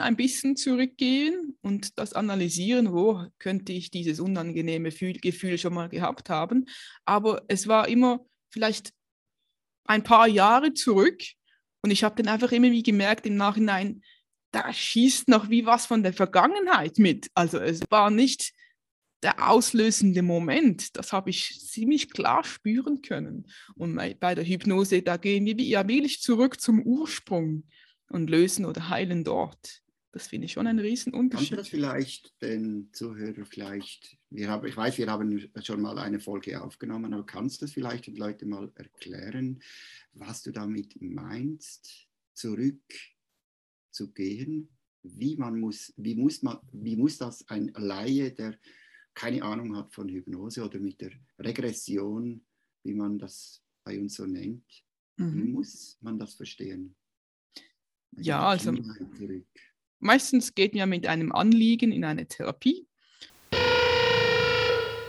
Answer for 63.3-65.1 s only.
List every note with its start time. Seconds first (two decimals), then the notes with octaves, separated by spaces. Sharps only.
63.53 A#4 B4